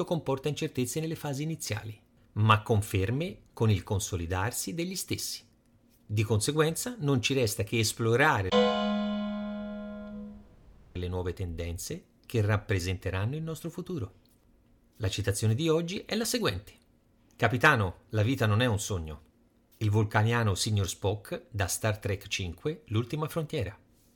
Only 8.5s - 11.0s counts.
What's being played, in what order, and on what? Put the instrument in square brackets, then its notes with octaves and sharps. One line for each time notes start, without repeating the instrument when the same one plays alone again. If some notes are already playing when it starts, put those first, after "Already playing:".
[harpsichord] G#3 F4 B4 F#5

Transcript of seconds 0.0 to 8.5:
comporta incertezze nelle fasi iniziali, ma conferme con il consolidarsi degli stessi. Di conseguenza non ci resta che esplorare